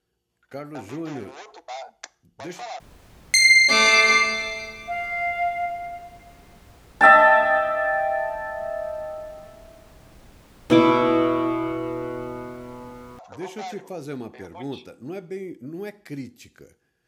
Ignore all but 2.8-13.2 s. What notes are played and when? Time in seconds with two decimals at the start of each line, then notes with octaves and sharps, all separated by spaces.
3.34 C7
3.69 A3 D6
4.88 F5
7.01 D#5 E5 G5 A5
10.70 B2 E4 D6